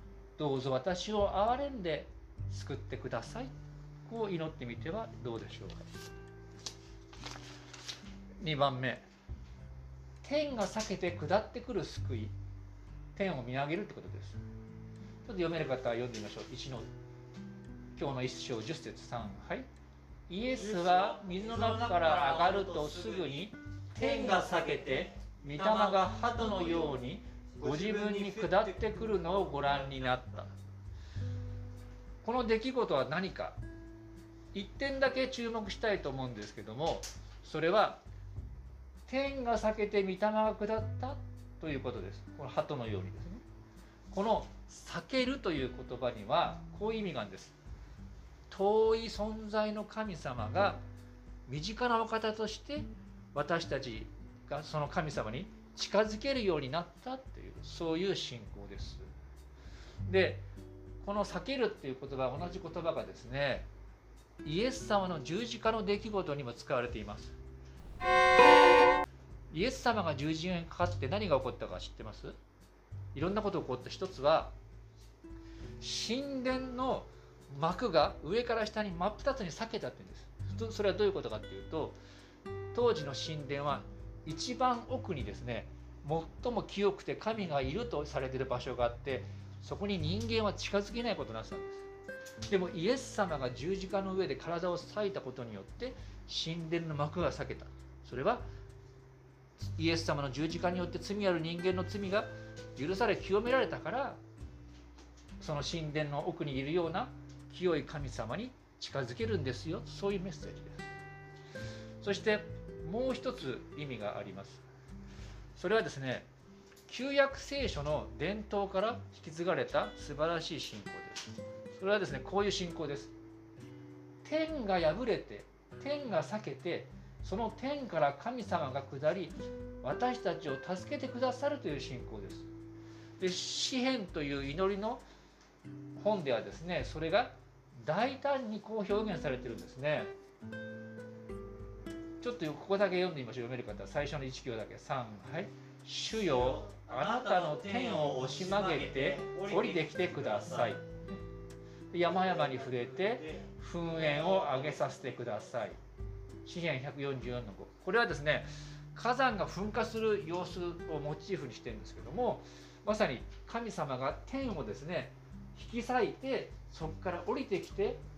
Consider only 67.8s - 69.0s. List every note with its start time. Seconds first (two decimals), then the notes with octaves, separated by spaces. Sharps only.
68.03 F#4 C5
68.39 D4 B4 A#5